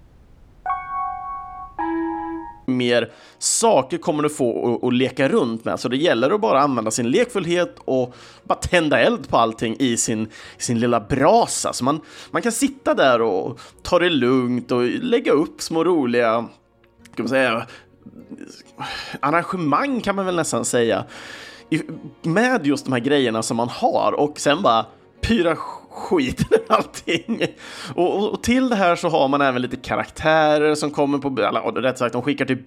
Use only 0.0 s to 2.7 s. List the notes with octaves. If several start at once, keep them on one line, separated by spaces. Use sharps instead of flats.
F#5 G5 C#6
E4 G#5 A#5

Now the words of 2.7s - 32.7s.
mer saker kommer du få att leka runt med. Så det gäller att bara använda sin lekfullhet och bara tända eld på allting i sin, sin lilla brasa. Så man, man kan sitta där och ta det lugnt och lägga upp små roliga, ska man säga, arrangemang kan man väl nästan säga. Med just de här grejerna som man har och sen bara pyra skiten ur allting. Och, och, till det här så har man även lite karaktärer som kommer på, eller rätt sagt, de skickar typ